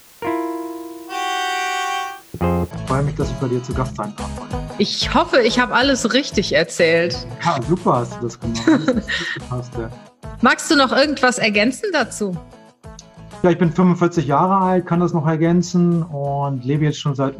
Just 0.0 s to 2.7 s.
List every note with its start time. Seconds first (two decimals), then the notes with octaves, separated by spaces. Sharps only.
0.22 E4 F4 A#4
1.10 F#4 G4 G5
2.41 F2 G#4 C5